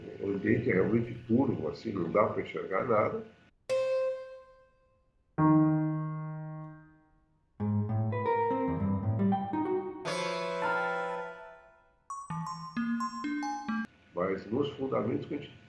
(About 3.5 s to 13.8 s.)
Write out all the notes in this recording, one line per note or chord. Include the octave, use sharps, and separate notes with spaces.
C5
D#3
G#2
A2
B4
A#4
C4
E2
G2
A2
G3
G5
D#4
F#4
F3 B4 C#5 E5
G5 A5 A#5 F6 A6
C#6
E3
C6
A#3
C6
D4
G#5
A3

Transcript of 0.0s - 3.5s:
o ambiente é realmente turvo, assim, não dá para enxergar nada,